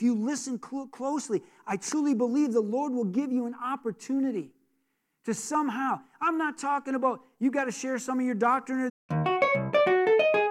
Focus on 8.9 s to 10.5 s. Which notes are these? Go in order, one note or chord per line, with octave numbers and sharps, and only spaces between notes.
D#2
F#4
C#5
C2
D5
F#4
A4
D#5
G#4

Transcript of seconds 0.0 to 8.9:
you listen cl- closely, I truly believe the Lord will give you an opportunity to somehow, I'm not talking about you got to share some of your doctrine or